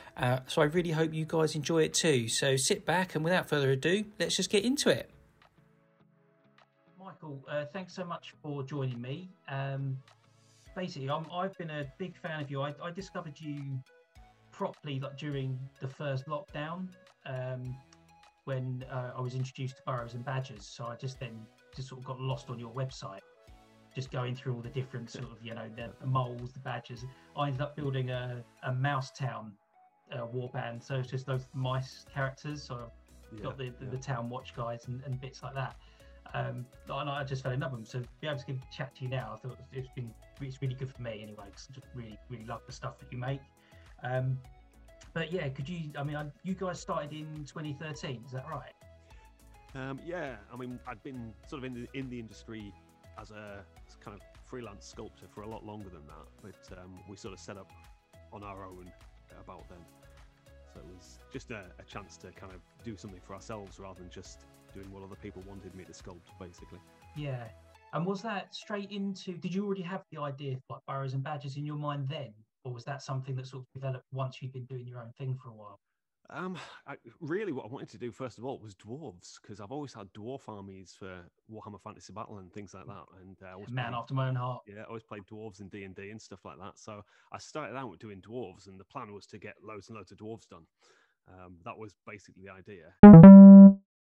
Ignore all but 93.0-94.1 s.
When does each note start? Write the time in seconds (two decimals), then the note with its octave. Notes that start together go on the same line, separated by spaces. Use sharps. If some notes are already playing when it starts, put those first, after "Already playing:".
93.03 G#3
93.13 E3
93.23 G3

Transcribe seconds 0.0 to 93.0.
Uh, so I really hope you guys enjoy it too. So sit back and without further ado, let's just get into it. Michael, uh, thanks so much for joining me. Um, basically, i have been a big fan of you. I, I, discovered you properly like during the first lockdown um, when uh, I was introduced to Burrows and Badgers. So I just then just sort of got lost on your website, just going through all the different sort of you know the, the moles, the badgers. I ended up building a, a Mouse Town uh, warband. So it's just those mice characters. So I've yeah, got the, the, yeah. the town watch guys and, and bits like that. Um, and I just fell in love with them. So be able to give, chat to you now, I thought it's been it's really good for me anyway. Because I just really really love the stuff that you make. Um, but yeah, could you? I mean, I, you guys started in 2013. Is that right? Um, yeah, I mean, I'd been sort of in the in the industry as a as kind of freelance sculptor for a lot longer than that, but um, we sort of set up on our own about then. So it was just a, a, chance to kind of do something for ourselves rather than just doing what other people wanted me to sculpt, basically. Yeah. And was that straight into? Did you already have the idea for like Burrows and Badgers in your mind then, or was that something that sort of developed once you'd been doing your own thing for a while? Um, I, really, what I wanted to do first of all was dwarves because I've always had dwarf armies for Warhammer Fantasy Battle and things like that. And uh, always man played, after my own heart. Yeah, I always played dwarves in D and D and stuff like that. So I started out with doing dwarves, and the plan was to get loads and loads of dwarves done. Um, that was basically the idea.